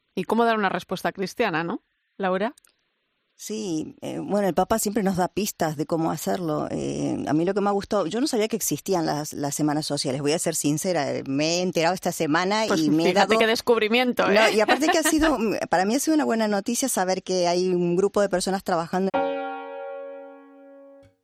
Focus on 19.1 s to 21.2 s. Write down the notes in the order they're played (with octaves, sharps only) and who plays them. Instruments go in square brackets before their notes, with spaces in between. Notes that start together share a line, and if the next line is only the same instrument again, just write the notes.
[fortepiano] C#4 A#4 G5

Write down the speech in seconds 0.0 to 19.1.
¿Y cómo dar una respuesta cristiana, no? Laura. Sí, eh, bueno, el Papa siempre nos da pistas de cómo hacerlo. Eh, a mí lo que me ha gustado, yo no sabía que existían las, las semanas sociales, voy a ser sincera, eh, me he enterado esta semana Pues y me he dado... qué descubrimiento, ¿eh? No, y aparte que ha sido, para mí ha sido una buena noticia saber que hay un grupo de personas trabajando